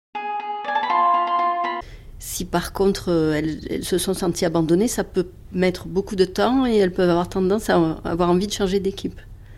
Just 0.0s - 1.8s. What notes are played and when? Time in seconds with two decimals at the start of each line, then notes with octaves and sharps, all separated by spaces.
0.15 G#4
0.40 G#4
0.64 D5 G#5
0.75 A5
0.83 B5
0.90 F4 C6
1.14 F4
1.27 C6
1.39 F4
1.64 F4 B5